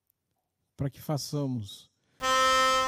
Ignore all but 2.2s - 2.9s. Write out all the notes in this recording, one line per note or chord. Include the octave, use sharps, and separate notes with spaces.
C4